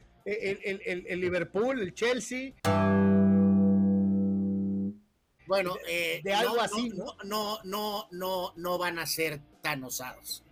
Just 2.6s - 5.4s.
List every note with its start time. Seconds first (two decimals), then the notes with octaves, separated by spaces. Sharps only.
2.65 G2 E3